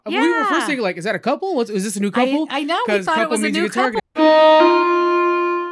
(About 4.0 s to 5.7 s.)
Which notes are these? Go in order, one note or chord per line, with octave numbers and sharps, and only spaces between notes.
D#4
F4